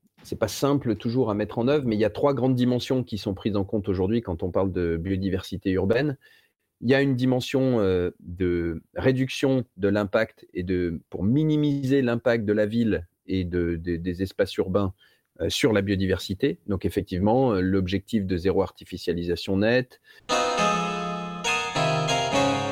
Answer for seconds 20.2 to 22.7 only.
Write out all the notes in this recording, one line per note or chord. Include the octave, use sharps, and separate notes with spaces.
B3 C4 D#4 F4 F#4 C5
F3 G#3 G#4 A4
A#4 F#5 G#5 A5 C6 D#6
C3 D#3 E4 F4
C3 A#4 F5 G#5 C6
G#2 C#3 F#3 C#4 F#4 C5